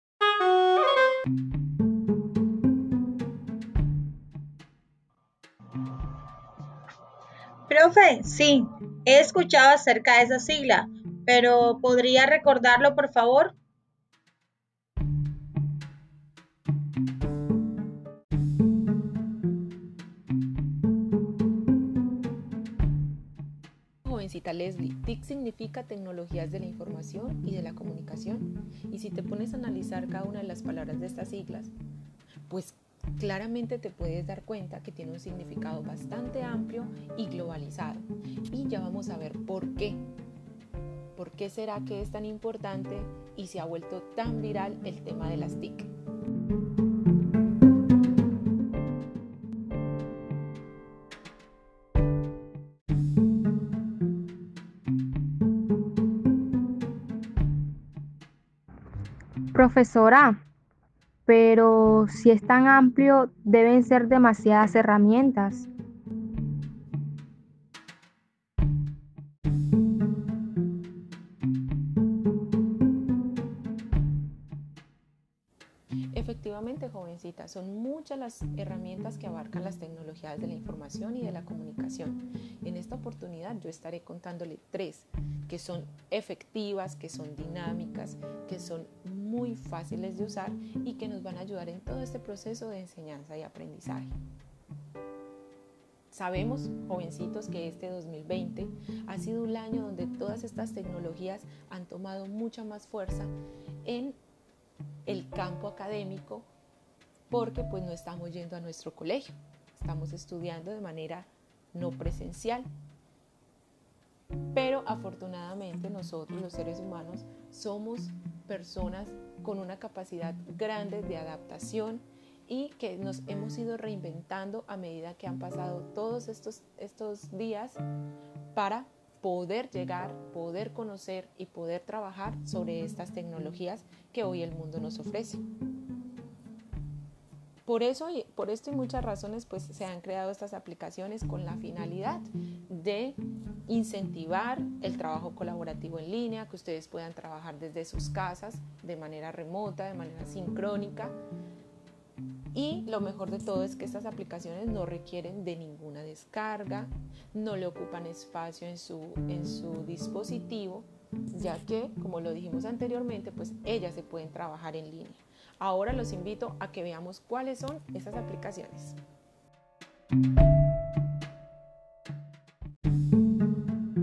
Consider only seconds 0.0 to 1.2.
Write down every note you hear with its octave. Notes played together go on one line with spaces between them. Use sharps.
G#4
F#4
D#5
C5
C#5
C5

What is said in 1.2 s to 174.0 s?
Profe, sí, he escuchado acerca de esa sigla, pero ¿podría recordarlo, por favor? Jovencita Leslie, TIC significa tecnologías de la información y de la comunicación. Y si te pones a analizar cada una de las palabras de estas siglas, pues claramente te puedes dar cuenta que tiene un significado bastante amplio y globalizado. Y ya vamos a ver por qué ¿Por qué será que es tan importante y se ha vuelto tan viral el tema de las TIC? Profesora, pero si es tan amplio, deben ser demasiadas herramientas. Jovencita, son muchas las herramientas que abarcan las tecnologías de la información y de la comunicación. En esta oportunidad yo estaré contándole tres que son efectivas, que son dinámicas, que son muy fáciles de usar y que nos van a ayudar en todo este proceso de enseñanza y aprendizaje. Sabemos, jovencitos, que este 2020 ha sido un año donde todas estas tecnologías han tomado mucha más fuerza en el campo académico porque pues no estamos yendo a nuestro colegio, estamos estudiando de manera no presencial. Pero afortunadamente nosotros los seres humanos somos personas con una capacidad grande de adaptación y que nos hemos ido reinventando a medida que han pasado todos estos, estos días para poder llegar, poder conocer y poder trabajar sobre estas tecnologías que hoy el mundo nos ofrece. Por eso, por esto y muchas razones, pues se han creado estas aplicaciones con la finalidad de incentivar el trabajo colaborativo en línea, que ustedes puedan trabajar desde sus casas de manera remota, de manera sincrónica, y lo mejor de todo es que estas aplicaciones no requieren de ninguna descarga, no le ocupan espacio en su, en su dispositivo, ya que, como lo dijimos anteriormente, pues ellas se pueden trabajar en línea. Ahora los invito a que veamos cuáles son esas aplicaciones.